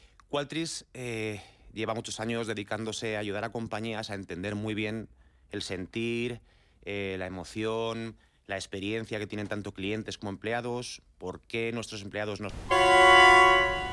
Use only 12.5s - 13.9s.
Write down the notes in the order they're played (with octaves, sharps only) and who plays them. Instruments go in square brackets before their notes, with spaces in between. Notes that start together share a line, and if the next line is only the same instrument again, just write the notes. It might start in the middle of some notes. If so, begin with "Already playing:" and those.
[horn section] F4 F#4 C#5 B5